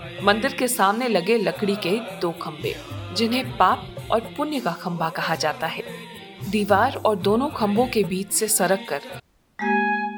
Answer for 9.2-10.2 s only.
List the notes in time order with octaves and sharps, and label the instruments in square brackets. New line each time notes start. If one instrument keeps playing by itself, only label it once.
[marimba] G#3 A#3 G4 [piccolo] G#5